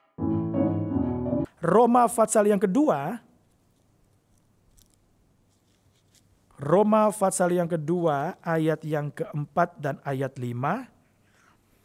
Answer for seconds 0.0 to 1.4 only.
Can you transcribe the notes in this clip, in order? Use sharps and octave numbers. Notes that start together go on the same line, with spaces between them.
A2 E3
G#2 E3 C#5
E2 B2
C#3 E3 D5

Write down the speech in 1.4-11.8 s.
Roma pasal yang kedua, Roma pasal yang kedua ayat yang keempat dan ayat lima.